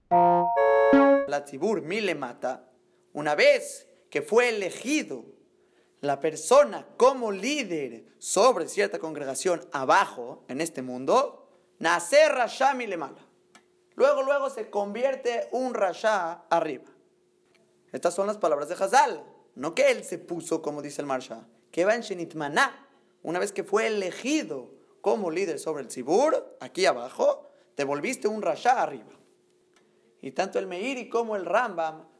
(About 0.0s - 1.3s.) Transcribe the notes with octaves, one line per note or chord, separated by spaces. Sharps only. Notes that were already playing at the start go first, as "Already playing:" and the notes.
F3 F5 A#5
A4 C#5
C#4